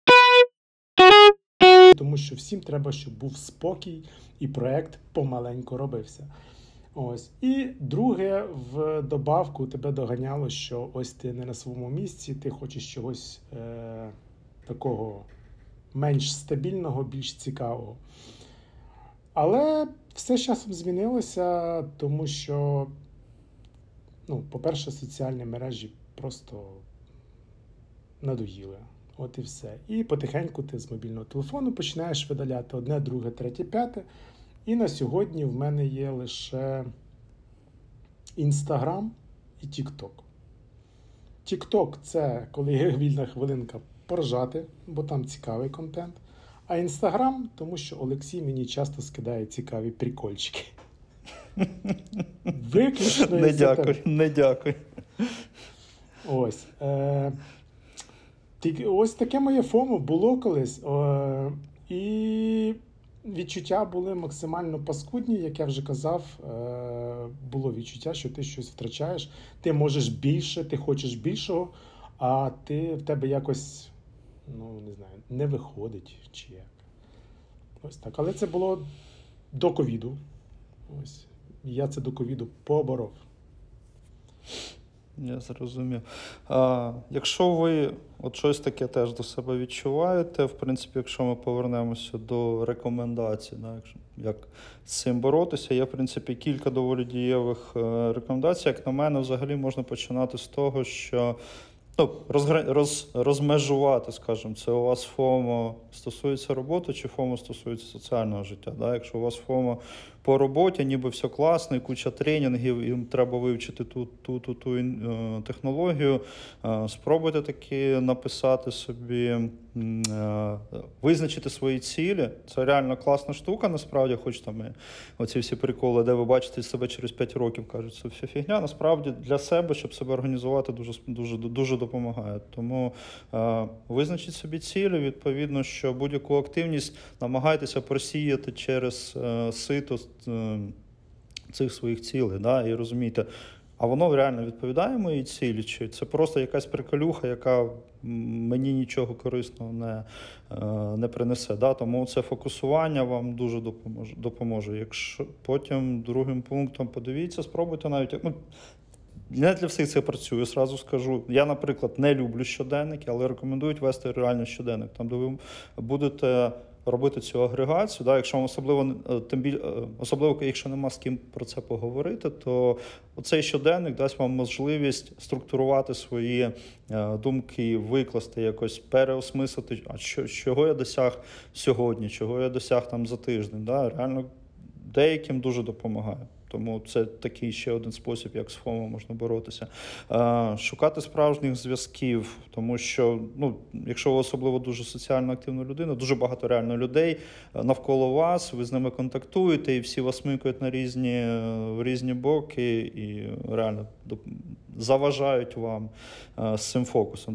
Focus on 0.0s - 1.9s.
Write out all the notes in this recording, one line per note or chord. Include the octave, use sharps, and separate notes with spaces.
B4
F#4
G#4
F#4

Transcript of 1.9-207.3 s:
тому що всім треба, щоб був спокій і проєкт помаленьку робився. Ось. І друге, в добавку тебе доганяло, що ось ти не на своєму місці, ти хочеш чогось е, такого менш стабільного, більш цікавого. Але все з часом змінилося, тому що, ну, по-перше, соціальні мережі просто надоїли. От і все. І потихеньку ти з мобільного телефону починаєш видаляти одне, друге, третє, п'яте. І на сьогодні в мене є лише Інстаграм і Тікток. Тікток це коли є вільна хвилинка поржати, бо там цікавий контент. А інстаграм, тому що Олексій мені часто скидає цікаві прикольчики. Виключно не дякую, не дякую. Ось. Е, Ось таке моє FOMO було колись. Е, і відчуття були максимально паскудні, як я вже казав. Е, Було відчуття, що ти щось втрачаєш. Ти можеш більше, ти хочеш більшого, а ти в тебе якось ну, не знаю, не виходить чи як. Ось так. Але це було до ковіду. Ось. Я це до ковіду поборов. Я зрозумів. А, Якщо ви от щось таке теж до себе відчуваєте, в принципі, якщо ми повернемося до рекомендацій, да, як з цим боротися, є, в принципі, кілька доволі дієвих е, рекомендацій. Як на мене, взагалі можна починати з того, що ну, розгр... роз... розмежувати, скажімо, це у вас FOMO стосується роботи, чи FOMO стосується соціального життя. Да? Якщо у вас FOMO по роботі, ніби все класно, і куча тренінгів, їм треба вивчити ту ту, ту, ту е, технологію. Е, спробуйте таки написати собі, визначити свої цілі. Це реально класна штука, насправді, хоч там оці всі приколи, де ви бачите себе через 5 років, кажуть, це все фігня. Насправді для себе, щоб себе організувати, дуже дуже, дуже допомагає. Тому визначіть собі цілі, відповідно, що будь-яку активність намагайтеся просіяти через сито Е, цих своїх цілей. Да, І розумієте, а воно реально відповідає моїй цілі? Чи це просто якась приколюха, яка мені нічого корисного не е, не принесе? Да? Тому це фокусування вам дуже допоможе. допоможе. Якщо Потім другим пунктом подивіться, спробуйте навіть. Ну, не для всіх це працює, зразу скажу. Я, наприклад, не люблю щоденники, але рекомендують вести реально щоденник, там де ви будете робити цю агрегацію. Да, Якщо особливо е, тим біль, е, особливо, якщо нема з ким про це поговорити, то цей щоденник дасть вам можливість структурувати свої е, думки, викласти, якось переосмислити, а що, чого я досяг сьогодні, чого я досяг там за тиждень. Да, Реально деяким дуже допомагає. Тому це такий ще один спосіб, як з FOMO можна боротися. Шукати справжніх зв'язків, тому що, ну, якщо ви особливо дуже соціально активна людина, дуже багато реально людей е, навколо вас, ви з ними контактуєте, і всі вас микають на різні е, різні боки і реально заважають вам е, з цим фокусом.